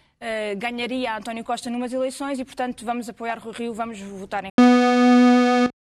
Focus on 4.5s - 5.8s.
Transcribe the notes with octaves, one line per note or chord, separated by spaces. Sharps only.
B3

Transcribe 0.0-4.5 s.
Uh, ganharia António Costa numas eleições e, portanto, vamos apoiar Rui Rio, vamos votar em